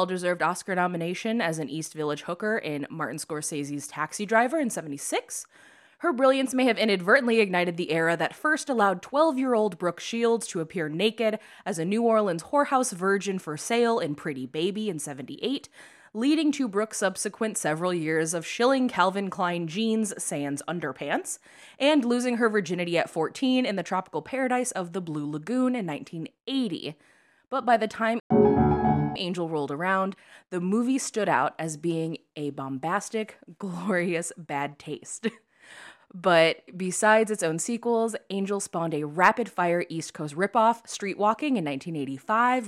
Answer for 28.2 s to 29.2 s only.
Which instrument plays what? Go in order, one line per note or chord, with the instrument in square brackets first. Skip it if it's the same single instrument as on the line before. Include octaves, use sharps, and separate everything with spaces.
[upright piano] C#3 F#3 A3 F#5
G#5
D2 F#5
G#5
A3 F#5
D3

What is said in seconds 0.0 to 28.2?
deserved Oscar nomination as an East Village hooker in Martin Scorsese's Taxi Driver in 76. Her brilliance may have inadvertently ignited the era that first allowed 12 year old Brooke Shields to appear naked as a New Orleans whorehouse virgin for sale in Pretty Baby in 78, leading to Brooke's subsequent several years of shilling Calvin Klein jeans sans underpants, and losing her virginity at 14 in the tropical paradise of the Blue Lagoon in 1980. But by the time